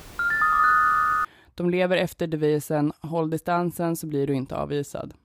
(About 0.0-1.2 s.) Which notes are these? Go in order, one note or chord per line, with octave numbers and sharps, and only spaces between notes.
F6
A6
D#6
D6
F#6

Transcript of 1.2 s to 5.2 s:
De lever efter devisen håll distansen så blir du inte avvisad.